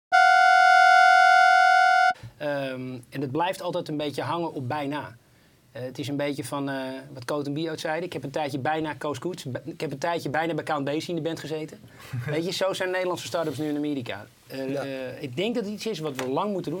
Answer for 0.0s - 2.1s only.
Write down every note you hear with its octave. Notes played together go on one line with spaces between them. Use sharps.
F5 F#5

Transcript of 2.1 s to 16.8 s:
Ehm, en het blijft altijd een beetje hangen op bijna. Eh, het is een beetje van eh, wat Coat en Bio zeiden. Ik heb een tijdje bijna Coast Koets. Ik heb een tijdje bijna bij Count Basie in de band gezeten. Weet je, zo zijn Nederlandse start-ups nu in Amerika. Ja. ik denk dat het iets is wat we lang moeten doen.